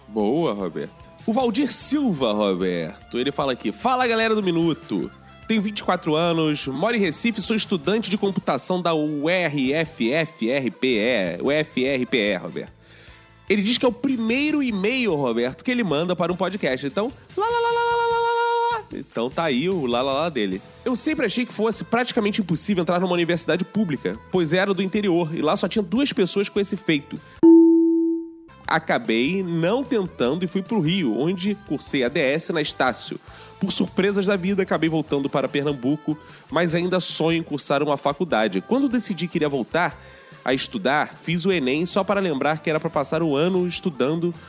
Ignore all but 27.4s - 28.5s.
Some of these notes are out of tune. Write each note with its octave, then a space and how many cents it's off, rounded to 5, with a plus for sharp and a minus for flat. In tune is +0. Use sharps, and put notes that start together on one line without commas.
E4 +5